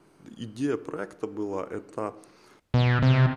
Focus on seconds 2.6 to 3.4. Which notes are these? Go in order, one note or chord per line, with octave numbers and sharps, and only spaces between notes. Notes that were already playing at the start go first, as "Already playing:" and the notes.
B2
C3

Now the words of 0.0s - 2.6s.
идея проекта была это